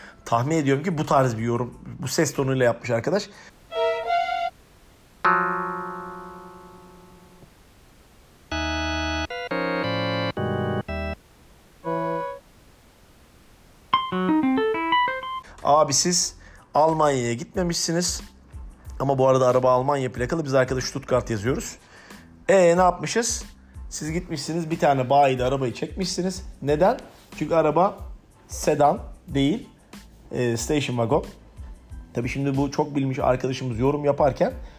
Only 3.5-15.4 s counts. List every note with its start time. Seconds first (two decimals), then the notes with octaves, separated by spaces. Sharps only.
3.73 A#4 E5
4.06 F5 F#5
5.25 F3 F#3
8.52 D#2 D#4 E5 G#5 F#6
9.30 B4 F5
9.51 F3 C#4 D#4 A#4 C5 C#5
9.84 A2 F3 C#4 C5 D5 B5
10.37 G2 B2 D#3 G3 G#3 F#4
10.88 D#2 G3 E5
11.85 E3 B4 C#5
13.94 C6
14.12 F#3
14.29 D#4
14.43 C4
14.57 A4
14.74 E4
14.92 B5
15.08 C5
15.23 C6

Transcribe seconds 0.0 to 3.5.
Tahmin ediyorum ki bu tarz bir yorum, bu ses tonuyla yapmış arkadaş.